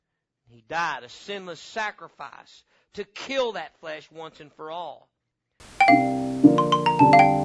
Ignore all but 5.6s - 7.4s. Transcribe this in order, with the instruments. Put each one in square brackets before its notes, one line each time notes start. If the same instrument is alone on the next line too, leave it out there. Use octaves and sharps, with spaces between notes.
[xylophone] G5
[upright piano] C2 C3 G3 D4 [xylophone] F5
[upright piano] D3 F3 A#3 D4 F4
[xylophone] C6
C6
A#5
[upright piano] F2 D3 G3 [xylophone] A5
[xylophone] F5
G5